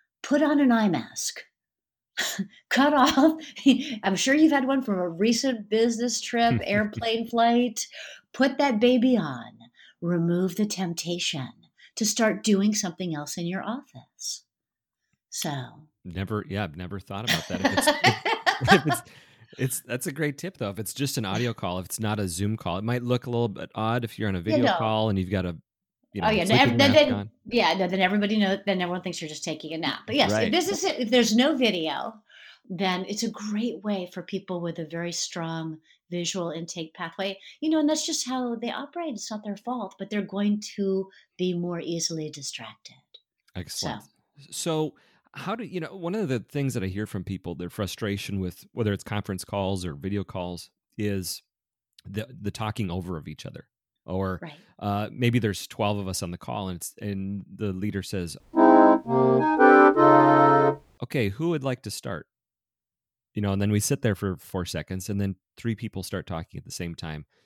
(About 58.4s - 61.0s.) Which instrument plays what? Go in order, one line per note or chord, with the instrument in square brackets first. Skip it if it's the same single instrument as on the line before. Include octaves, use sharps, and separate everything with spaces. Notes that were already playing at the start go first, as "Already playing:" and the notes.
[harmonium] G#3 C4 D#4 E4
C3 A#3
D#4 G#5
C4 D4 G4 A4 B4 G5
C#3 D#4 F4 A4 D#5